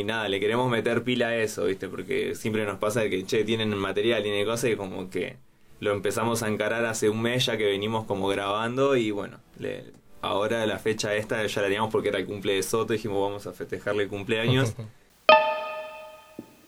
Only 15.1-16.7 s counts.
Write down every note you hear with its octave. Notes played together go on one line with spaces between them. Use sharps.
D#5 A5